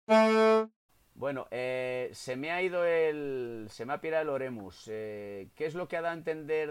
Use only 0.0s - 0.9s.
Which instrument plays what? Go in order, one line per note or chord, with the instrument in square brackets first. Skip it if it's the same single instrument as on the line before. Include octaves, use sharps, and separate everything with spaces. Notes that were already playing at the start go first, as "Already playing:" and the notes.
[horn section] A3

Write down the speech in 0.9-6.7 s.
Bueno, eh, se me ha ido el. Se me ha pirado el Oremus. Eh, ¿Qué es lo que ha dado a entender